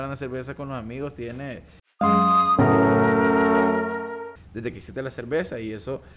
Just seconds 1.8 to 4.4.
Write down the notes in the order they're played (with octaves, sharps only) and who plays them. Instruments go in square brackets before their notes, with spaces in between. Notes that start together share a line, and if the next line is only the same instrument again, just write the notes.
[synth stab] F#2 G#3 [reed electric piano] F5 C6 [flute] D#6
[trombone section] F#2 A3 [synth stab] A2 C#3 B3 [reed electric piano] C#4 [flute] A#4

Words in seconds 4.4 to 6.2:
desde que existe la cerveza y eso